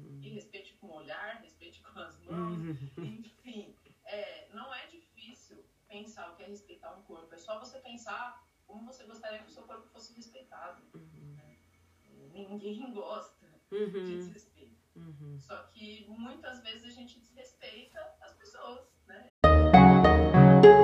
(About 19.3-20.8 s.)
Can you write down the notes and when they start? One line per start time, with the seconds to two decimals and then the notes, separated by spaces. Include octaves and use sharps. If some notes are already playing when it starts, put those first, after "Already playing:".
19.44 D#2 D#5
19.73 C#3 F#3 F#5
20.03 D#2 D#5
20.34 C#3 F#3
20.63 G#4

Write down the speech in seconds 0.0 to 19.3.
Uhum. E respeite com o olhar, respeite com as mãos. Uhum. Enfim, é, não é difícil pensar o que é respeitar um corpo. É só você pensar como você gostaria que o seu corpo fosse respeitado. Uhum. Né? Ninguém gosta de desrespeito. Só que muitas vezes a gente desrespeita as pessoas, né?